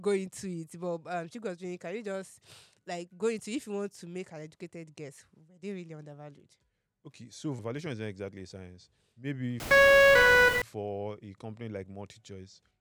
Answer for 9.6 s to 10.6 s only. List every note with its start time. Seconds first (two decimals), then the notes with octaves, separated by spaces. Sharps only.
9.71 C#5
10.15 B4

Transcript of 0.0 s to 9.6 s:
go into it but um Chigos Junior, can you just like go into if you want to make an educated guess were they really undervalued Okay, so valuation is not exactly a science. Maybe